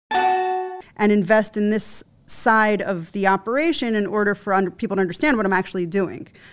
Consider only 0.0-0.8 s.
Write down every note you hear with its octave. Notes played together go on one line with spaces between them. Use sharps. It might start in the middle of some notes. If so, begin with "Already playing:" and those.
F#4 A5